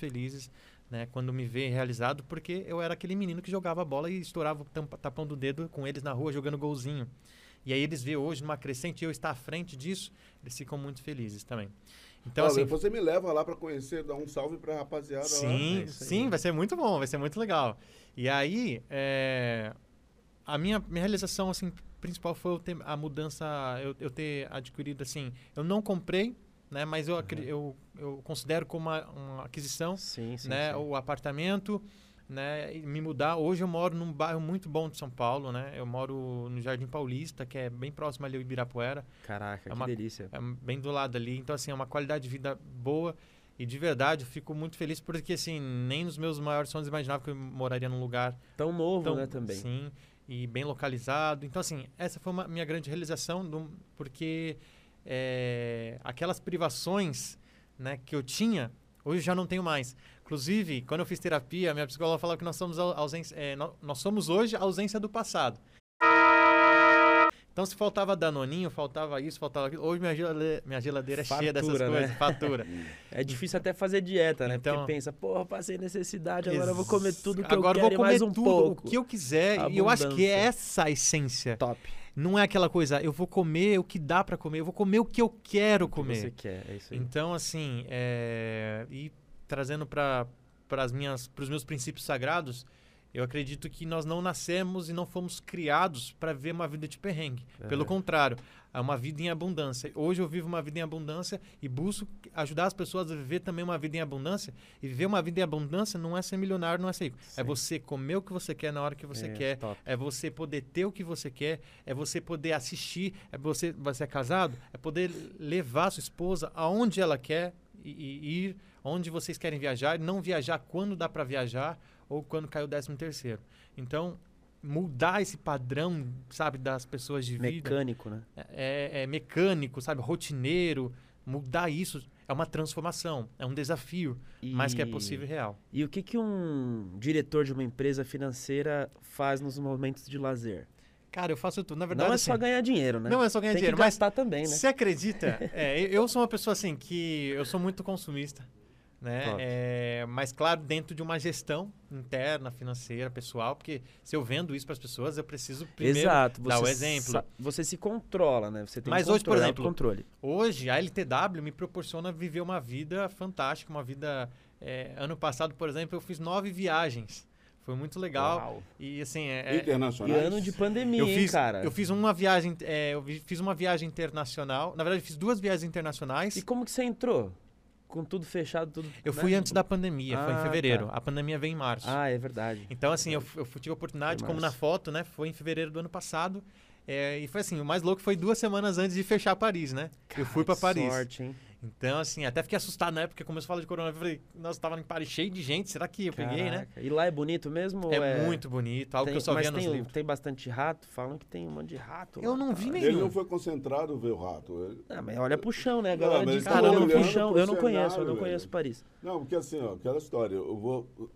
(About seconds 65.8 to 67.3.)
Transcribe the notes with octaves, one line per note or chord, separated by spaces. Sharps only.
E4 A#4 D#5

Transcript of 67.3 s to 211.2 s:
Então, se faltava danoninho, faltava isso, faltava aquilo. Hoje minha geladeira, minha geladeira é cheia dessas né? coisas, fatura. É difícil até fazer dieta, né? Então- Porque pensa, porra, passei necessidade, agora eu vou comer tudo que Agora eu quero vou e mais comer um tudo, pouco. o que eu quiser. E eu acho que é essa a essência. Top. Não é aquela coisa, eu vou comer o que dá pra comer, eu vou comer o que eu quero O que comer. você quer, é isso aí. Então, assim, é, e trazendo para os meus princípios sagrados, eu acredito que nós não nascemos e não fomos criados para ver uma vida de perrengue. É. Pelo contrário, é uma vida em abundância. Hoje eu vivo uma vida em abundância e busco ajudar as pessoas a viver também uma vida em abundância. E viver uma vida em abundância não é ser milionário, não é ser rico. É Sim. você comer o que você quer na hora que você É, quer. top. É você poder ter o que você quer, é você poder assistir, é você, você é casado, é poder levar sua esposa aonde ela quer e, e ir, onde vocês querem viajar, não viajar quando dá para viajar ou quando cai o 13 terceiro. Então, mudar esse padrão, sabe, das pessoas de vida Mecânico, né? é, é mecânico, sabe, rotineiro, mudar isso é uma transformação, é um desafio, E... mas que é possível e real. E o que, que um diretor de uma empresa financeira faz nos momentos de lazer? Cara, eu faço tudo. Na verdade, Não é assim, só ganhar dinheiro, né? Não é só ganhar Tem dinheiro, que mas gastar também, né? Você acredita? É, eu- sou uma pessoa assim que eu sou muito consumista, né? É, mas claro, dentro de uma gestão interna, financeira, pessoal, porque se eu vendo isso para as pessoas, eu preciso primeiro Exato. dar o exemplo. Você se controla, né? Você tem Mas um hoje, por controle, exemplo, controle. Hoje, a LTW me proporciona viver uma vida fantástica, uma vida. é, ano passado, por exemplo, eu fiz nove viagens. Foi muito legal. Uau. E assim, é, é- Internacionais. ano de pandemia, eu hein, fiz, cara? eu fiz uma viagem, é, eu fiz uma viagem internacional. Na verdade, eu fiz duas viagens internacionais. E como que você entrou? Com tudo fechado, tudo... Eu né? fui antes da pandemia, foi em Ah, fevereiro. tá. A pandemia veio em março. Ah, é verdade. Então, assim, eu, eu tive a oportunidade, como na foto, né? Foi em fevereiro do ano passado. É, e foi assim, o mais louco foi duas semanas antes de fechar Paris, né? eu fui pra Que Paris. sorte, hein? Então, assim, até fiquei assustado na época, porque começou a falar de coronavírus. Eu falei, nossa, tava em Paris cheio de gente, será que eu peguei, né? Caraca. E lá é bonito mesmo? ou É, muito bonito, algo tem, que eu só via nos tem, livros. tem bastante rato? Falam que tem um monte de rato. Eu lá, não cara. vi Ele nenhum. não foi concentrado ver o rato. Ele- Ah, mas olha pro chão, né? A Não, galera mas diz que tá olhando olhando pro chão. Eu não conheço, eu não velho. conheço Paris. Não, porque assim, ó, aquela história, eu vou.